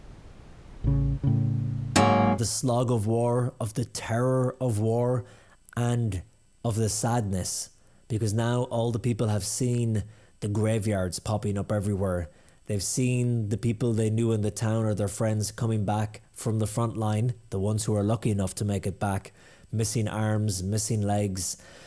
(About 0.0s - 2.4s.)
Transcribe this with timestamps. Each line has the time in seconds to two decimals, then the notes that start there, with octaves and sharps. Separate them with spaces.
0.84 A1 C#3
1.23 A2 C#3
1.96 G#2 F#3 A#3